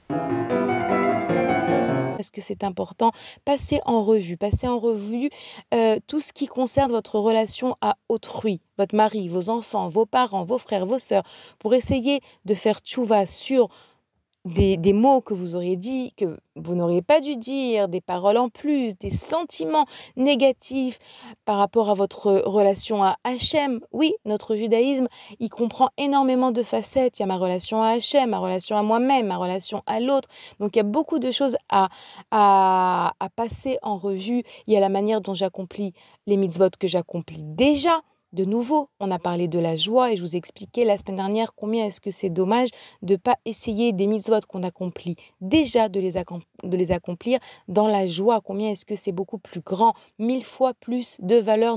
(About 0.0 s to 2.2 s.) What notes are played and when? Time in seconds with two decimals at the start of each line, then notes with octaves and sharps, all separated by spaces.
0.10 C#3 E3
0.29 A#2
0.50 G3 B3 E4
0.69 A#2 F#5
0.80 F5
0.89 G3 B3 E4 E5
1.03 F5
1.09 A2
1.29 F3 A#3 C#4
1.37 G5
1.49 A2 F#5
1.67 F3 A#3 C#4
1.88 C3